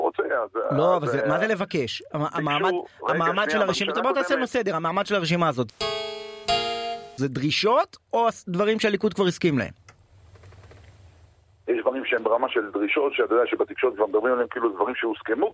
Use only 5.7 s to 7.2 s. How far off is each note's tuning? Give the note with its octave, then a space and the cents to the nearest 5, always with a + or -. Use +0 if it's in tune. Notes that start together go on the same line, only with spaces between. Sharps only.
A3 -5 G#4 -5
A#3 -10 F4 +0 G#4 +0